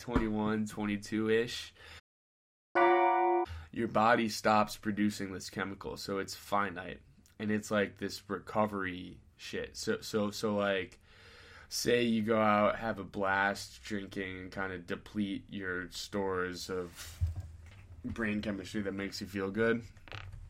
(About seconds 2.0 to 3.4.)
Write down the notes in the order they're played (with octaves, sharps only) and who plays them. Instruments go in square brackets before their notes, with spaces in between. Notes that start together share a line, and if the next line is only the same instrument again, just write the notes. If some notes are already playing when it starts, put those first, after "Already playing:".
[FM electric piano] F4 C#5 F#5 A#5 B5 D6